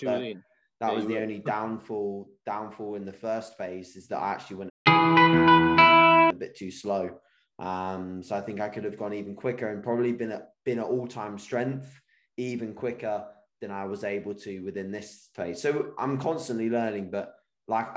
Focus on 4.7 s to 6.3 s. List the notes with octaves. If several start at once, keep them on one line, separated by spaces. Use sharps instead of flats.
E3 G#4
B4
E2
B4
E4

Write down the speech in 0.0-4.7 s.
the, that Yeah, was the were. only downfall downfall in the first phase is that I actually went